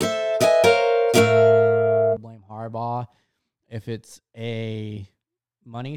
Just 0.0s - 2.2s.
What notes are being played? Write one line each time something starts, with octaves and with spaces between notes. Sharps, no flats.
A4 C5 E5
B4 D#5 E5 F#5 G#5
A#4 C5 C#5 F5 A#5
A2 A3 C#4 A#4 E5 F5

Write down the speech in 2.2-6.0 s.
blame Harbaugh if it's a money